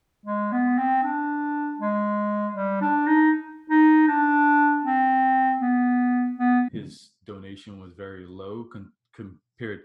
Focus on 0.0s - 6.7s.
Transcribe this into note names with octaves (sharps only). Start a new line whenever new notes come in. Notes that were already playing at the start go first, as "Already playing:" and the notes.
G#3
B3
C4
D4
G#3
G3
D4
D#4
D#4
D4
C4
B3
B3